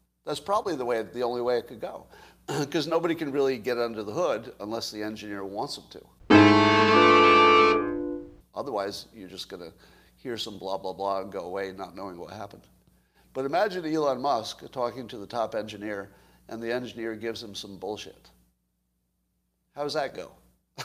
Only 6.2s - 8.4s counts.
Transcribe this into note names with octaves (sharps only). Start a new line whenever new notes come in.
G#2 D#4 E4 A4 E5
D4 F4 B4 D6